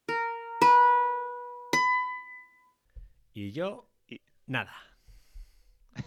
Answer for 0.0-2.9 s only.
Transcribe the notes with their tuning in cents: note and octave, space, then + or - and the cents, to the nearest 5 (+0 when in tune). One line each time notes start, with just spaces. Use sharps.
A#4 -10
B4 -20
B5 +25